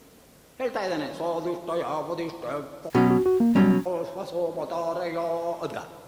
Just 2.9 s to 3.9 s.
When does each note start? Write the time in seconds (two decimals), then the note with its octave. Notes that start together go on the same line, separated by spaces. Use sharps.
2.95 B2 F#3 C#4 F#4
3.10 F#4
3.26 F#4
3.40 A#3
3.55 B2 F#3 G3 C#4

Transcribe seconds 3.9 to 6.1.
ಸೋಮತಾರಯೋ ಅದ.